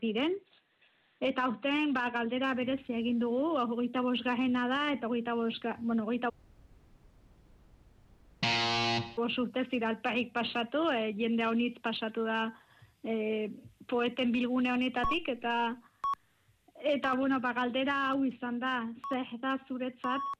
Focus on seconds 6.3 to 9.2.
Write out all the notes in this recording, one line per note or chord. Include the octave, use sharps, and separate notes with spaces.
A#2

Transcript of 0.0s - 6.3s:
diren. Eta aurten, ba, galdera berezia egin dugu, hogeita bosgarrena da, eta hogeita bos, bueno, hogeita